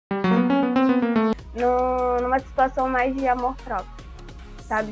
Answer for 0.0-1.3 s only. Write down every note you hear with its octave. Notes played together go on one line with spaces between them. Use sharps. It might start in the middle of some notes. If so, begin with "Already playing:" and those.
G3
F#3
A#3
B3
C#4
B3
C4
B3
A#3
A3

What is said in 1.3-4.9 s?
no, numa situação mais de amor próprio, sabe?